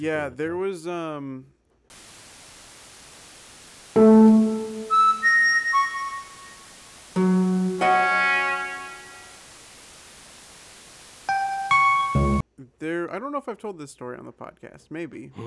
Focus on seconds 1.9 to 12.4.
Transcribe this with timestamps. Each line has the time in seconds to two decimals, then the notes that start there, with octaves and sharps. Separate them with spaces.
3.96 A3
4.91 E6
5.23 A#6
5.73 C#6
7.16 F#3
7.81 C#4 F#4 D#5 F#5
11.29 G5
11.71 C#6
12.15 C#2